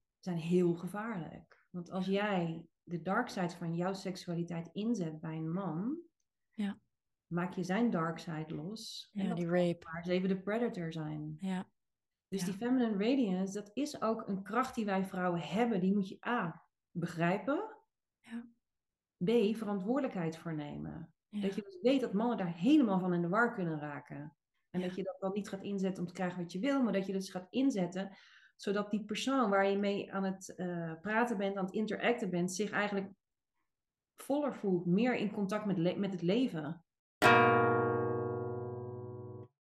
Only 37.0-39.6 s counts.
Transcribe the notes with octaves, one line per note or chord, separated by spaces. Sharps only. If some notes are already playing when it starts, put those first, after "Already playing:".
G#2 B2 A#3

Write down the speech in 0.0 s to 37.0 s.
zijn heel gevaarlijk. Want als jij de dark side van jouw seksualiteit inzet bij een man, ja. maak je zijn dark side los. Ja, en die rape. Maar ze even de predator zijn. Ja. Dus die feminine radiance, dat is ook een kracht die wij vrouwen hebben. Die moet je A, begrijpen. Ja. B, verantwoordelijkheid voor nemen. Dat je dus weet dat mannen daar helemaal van in de war kunnen raken. En dat je dat dan niet gaat inzetten om te krijgen wat je wil, maar dat je dus gaat inzetten zodat die persoon waar je mee aan het uh, praten bent, aan het interacten bent, zich eigenlijk voller voelt, meer in contact met, met het leven.